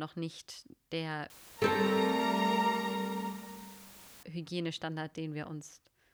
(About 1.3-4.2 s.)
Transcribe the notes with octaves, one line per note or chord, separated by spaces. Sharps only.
G3 A3 C4 A4 A#4 A#5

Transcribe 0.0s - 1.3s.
noch nicht der